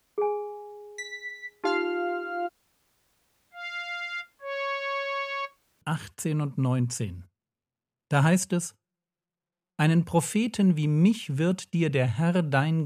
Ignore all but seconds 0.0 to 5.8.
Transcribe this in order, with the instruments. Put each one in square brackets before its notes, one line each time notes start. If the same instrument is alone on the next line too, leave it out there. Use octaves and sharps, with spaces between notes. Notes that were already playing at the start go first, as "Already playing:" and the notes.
[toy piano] G#4 G#5
[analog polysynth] B6
[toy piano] D#4 G4 [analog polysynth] F4 F5 F6
[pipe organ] F5
C#5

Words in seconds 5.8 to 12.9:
18 und 19. Da heißt es, einen Propheten wie mich wird dir der Herr dein